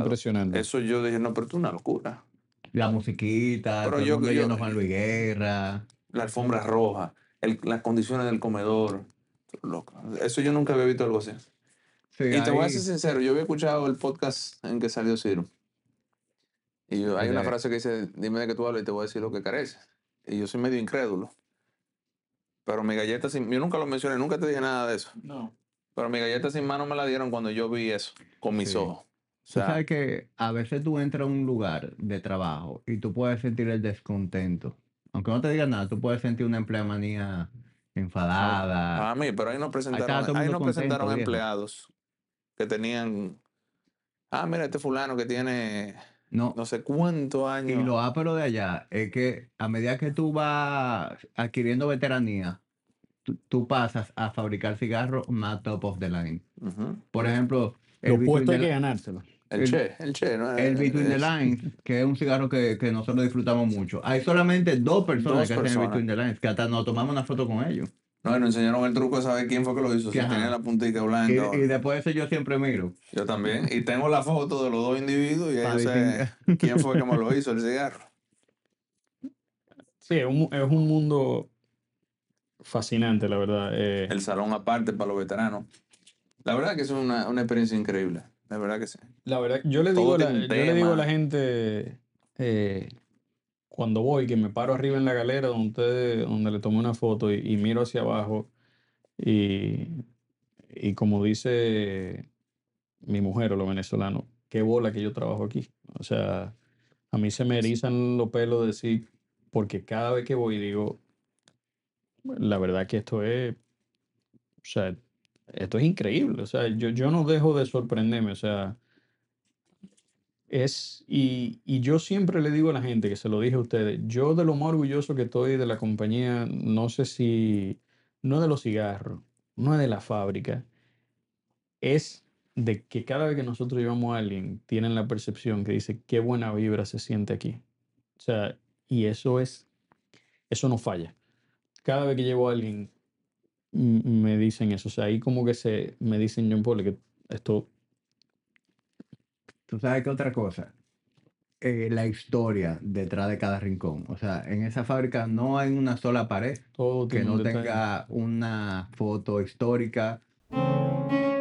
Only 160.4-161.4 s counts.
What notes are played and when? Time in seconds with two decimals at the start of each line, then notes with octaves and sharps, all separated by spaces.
160.53 C#3 E3 A3 C4 C#4
161.09 C#4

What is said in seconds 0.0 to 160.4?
impresionante. Eso yo dije, no, pero esto es una locura. La musiquita, Pero todo el yo- mundo yo- a Juan Luis Guerra. la alfombra roja, el- las condiciones del comedor. Loco. Eso yo nunca había visto algo así. Sí, y te voy a ser sincero, yo había escuchado el podcast en que salió Ciro. Y yo- hay una frase que dice, dime de qué tú hablas y te voy a decir lo que carece. Y yo soy medio incrédulo. Pero mi galleta sin... Yo nunca lo mencioné, nunca te dije nada de eso. No. Pero mi galleta sin mano me la dieron cuando yo vi eso, con mis Sí. ojos. O Tú sabes que a veces tú entras a un lugar de trabajo y tú puedes sentir el descontento. Aunque no te digan nada, tú puedes sentir una empleamanía enfadada. a mí, pero ahí nos presentaron, ahí nos presentaron viejo. empleados que tenían... Ah, mira, este fulano que tiene no, no sé cuántos y años. lo ápero de allá es que a medida que tú vas adquiriendo veteranía, tú, tú pasas a fabricar cigarros más top of the line. Por ejemplo, el Between puestos hay que ganárselo. El, El- Che, el Che, ¿no? el Between the Es- Lines, que es un cigarro que, que nosotros disfrutamos mucho. Hay solamente dos personas Dos que hacen el. Between the Lines, que hasta nos tomamos una foto con ellos. No, y nos enseñaron el truco de saber quién fue que lo hizo. Si Ajá. tenía la puntica Y, blanca. y después de eso yo siempre miro. Yo también. Y tengo la foto de los dos individuos y ahí sé quién fue que me lo hizo el cigarro. Sí, es un, es un mundo fascinante, la verdad. Eh, El salón aparte para los veteranos. La verdad que es una, una experiencia increíble. La verdad que sí. La verdad, yo le digo, a la, yo le digo a la gente eh, cuando voy que me paro arriba en la galera donde, ustedes- donde le tomé una foto y, y miro hacia abajo y, y como dice mi mujer o los venezolanos, qué bola que yo trabajo aquí. O sea, a mí se me erizan los pelos de decir, porque cada vez que voy digo, la verdad que esto es, o sea, esto es increíble. O sea, yo, yo no dejo de sorprenderme. O sea, es, y, y yo siempre le digo a la gente, que se lo dije a ustedes, yo de lo más orgulloso que estoy de la compañía, no sé si, no de los cigarros, no de la fábrica, es de que cada vez que nosotros llevamos a alguien, tienen la percepción que dice, qué buena vibra se siente aquí. O sea, y eso es, eso no falla. Cada vez que llevo a alguien, me dicen eso. O sea, ahí como que se, me dicen, John Paul, que esto ¿Tú sabes qué otra cosa? Eh, la historia detrás de cada rincón. O sea, en esa fábrica no hay una sola pared todo que no detalle. tenga una foto histórica